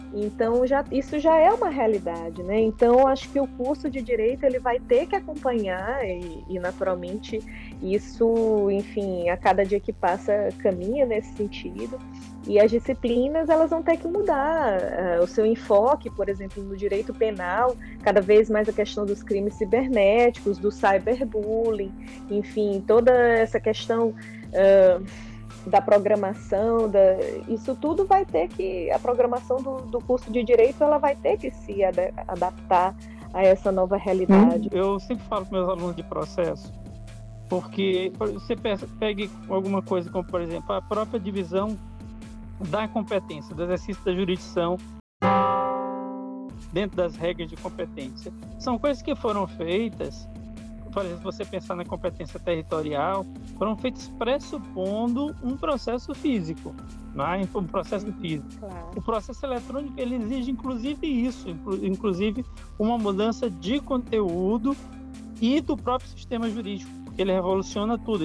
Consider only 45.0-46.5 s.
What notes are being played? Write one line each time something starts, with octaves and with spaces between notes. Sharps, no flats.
G3 C4 G#4